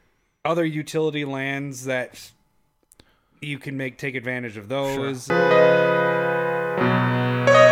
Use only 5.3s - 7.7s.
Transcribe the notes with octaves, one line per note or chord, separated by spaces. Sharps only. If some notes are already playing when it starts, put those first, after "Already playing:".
Already playing: C#3 F3 G#4 B4
B4 D#5
B2 F#3
C#5
D#5